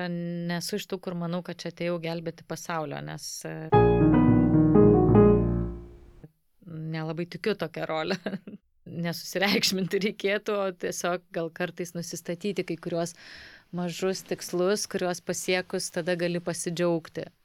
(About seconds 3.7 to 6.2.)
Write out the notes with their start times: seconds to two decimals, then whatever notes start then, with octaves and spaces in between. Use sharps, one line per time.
3.72 A#1 G#4 G#5
4.00 D#3
4.13 B3 B4
4.27 A#1
4.53 D#3
4.74 G#3 G#4
4.81 A#1
4.94 F#4
5.08 A#1
5.15 G#3 G#4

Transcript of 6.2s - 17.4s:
nelabai tikiu tokią rolę. Nesusireikšminti reikėtų, o tiesiog gal kartais nusistatyti kai kuriuos mažus tikslus, kuriuos pasiekus tada gali pasidžiaugti,